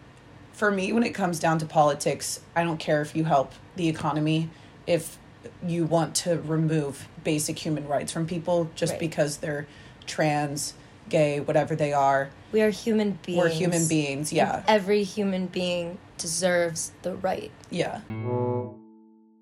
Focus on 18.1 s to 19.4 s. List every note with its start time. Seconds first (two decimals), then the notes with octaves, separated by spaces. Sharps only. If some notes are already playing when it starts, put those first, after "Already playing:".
Already playing: A2
18.18 B2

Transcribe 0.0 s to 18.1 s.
for me, when it comes down to politics, I don't care if you help the economy, if you want to remove basic human rights from people just Right. because they're trans, gay, whatever they are. We are human beings. We're human beings, yeah. Every human being deserves the right. Yeah.